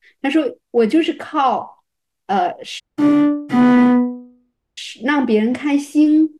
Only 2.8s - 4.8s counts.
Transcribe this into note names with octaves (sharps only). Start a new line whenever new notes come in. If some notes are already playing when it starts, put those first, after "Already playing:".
D4
B3